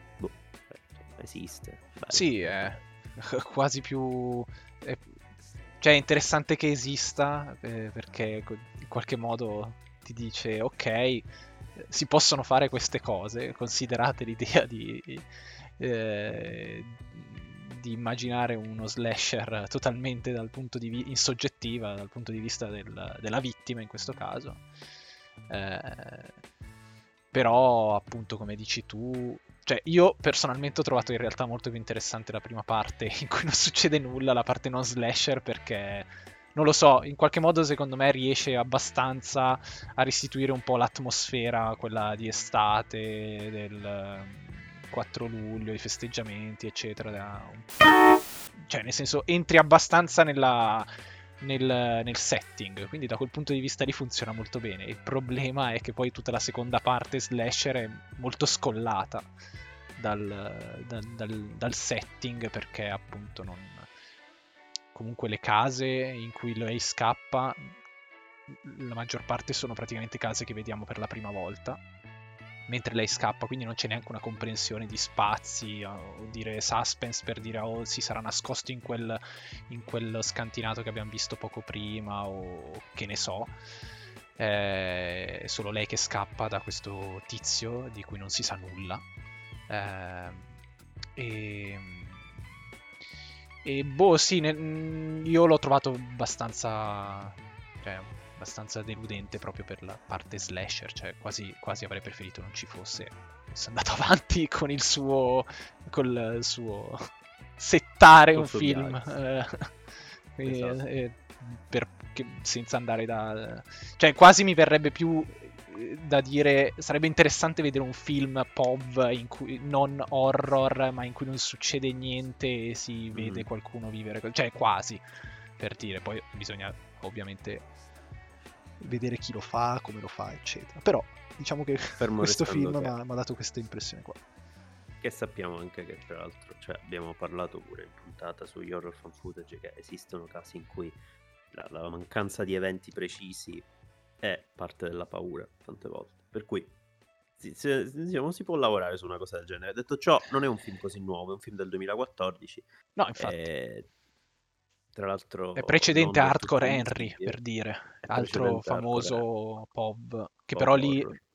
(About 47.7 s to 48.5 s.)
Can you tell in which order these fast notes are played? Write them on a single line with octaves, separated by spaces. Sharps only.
D#5 D#4 A4 F#4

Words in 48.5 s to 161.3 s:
Cioè, nel senso, entri abbastanza nella, nel, nel, setting, quindi da quel punto di vista lì funziona molto bene. Il problema è che poi tutta la seconda parte slasher è molto scollata dal, dal, dal, dal setting perché appunto non comunque le case in cui lei scappa, la maggior parte sono praticamente case che vediamo per la prima volta. Mentre lei scappa, quindi non c'è neanche una comprensione di spazi o dire suspense per dire oh si sarà nascosto in quel, in quel scantinato che abbiamo visto poco prima o che ne so. È solo lei che scappa da questo tizio di cui non si sa nulla. Eh, e e boh, sì, ne, mm, io l'ho trovato abbastanza. Cioè, abbastanza deludente proprio per la parte slasher. Cioè, quasi, quasi avrei preferito non ci fosse. Fosse andato avanti con il suo. col suo. settare un film. Eh, esatto. eh, per, che, senza andare da. Cioè, quasi mi verrebbe più da dire sarebbe interessante vedere un film POV cui, non horror ma in cui non succede niente e si vede mm. qualcuno vivere cioè quasi per dire. Poi bisogna ovviamente vedere chi lo fa come lo fa eccetera. Però diciamo che Fermo questo film mi ha dato questa impressione qua. Che sappiamo anche che tra l'altro cioè, abbiamo parlato pure in puntata sugli horror fan footage che esistono casi in cui la, la mancanza di eventi precisi è parte della paura tante volte. Per cui si, si, diciamo, si può lavorare su una cosa del genere. Detto ciò, non è un film così nuovo, è un film del 2014. No, infatti. E, tra l'altro... È precedente a Hardcore Henry, per dire. Altro famoso POV, che però lì, horror.